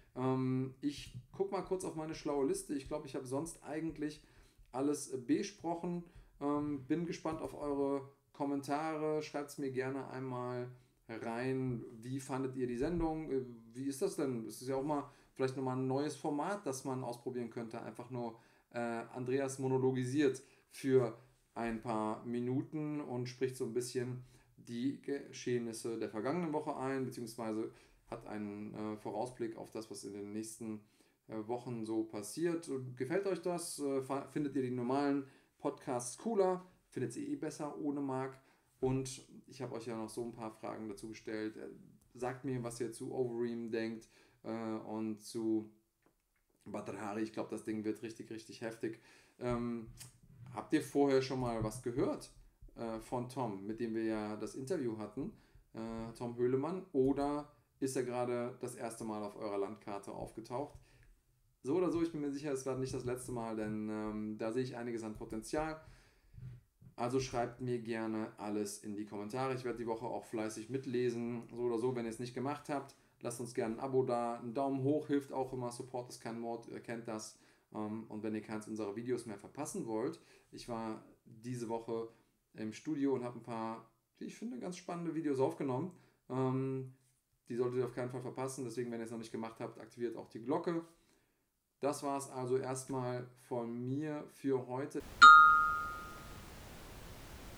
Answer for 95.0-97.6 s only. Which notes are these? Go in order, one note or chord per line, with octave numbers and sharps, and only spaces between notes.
D#6 F6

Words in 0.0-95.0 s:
Ähm, ich gucke mal kurz auf meine schlaue Liste. Ich glaube, ich habe sonst eigentlich alles äh, besprochen. Ähm, bin gespannt auf eure Kommentare. Schreibt es mir gerne einmal rein. Wie fandet ihr die Sendung? Äh, wie ist das denn? Es ist ja auch mal vielleicht nochmal ein neues Format, das man ausprobieren könnte. Einfach nur äh, Andreas monologisiert für ein paar Minuten und spricht so ein bisschen die Geschehnisse der vergangenen Woche ein, beziehungsweise hat einen äh, Vorausblick auf das, was in den nächsten äh, Wochen so passiert. Gefällt euch das? Äh, findet ihr die normalen Podcasts cooler? Findet ihr eh besser ohne Marc? Und ich habe euch ja noch so ein paar Fragen dazu gestellt. Äh, sagt mir, was ihr zu Overeem denkt äh, und zu Batrahari. Ich glaube, das Ding wird richtig, richtig heftig. Ähm, habt ihr vorher schon mal was gehört äh, von Tom, mit dem wir ja das Interview hatten? Äh, Tom Höhlemann. Oder ist er gerade das erste Mal auf eurer Landkarte aufgetaucht? So oder so, ich bin mir sicher, es war nicht das letzte Mal, denn ähm, da sehe ich einiges an Potenzial. Also schreibt mir gerne alles in die Kommentare. Ich werde die Woche auch fleißig mitlesen. So oder so, wenn ihr es nicht gemacht habt, lasst uns gerne ein Abo da. Ein Daumen hoch hilft auch immer. Support ist kein Mord, ihr kennt das. Ähm, und wenn ihr keins unserer Videos mehr verpassen wollt, ich war diese Woche im Studio und habe ein paar, wie ich finde, ganz spannende Videos aufgenommen. Ähm, die solltet ihr auf keinen Fall verpassen. Deswegen, wenn ihr es noch nicht gemacht habt, aktiviert auch die Glocke. Das war es also erstmal von mir für heute.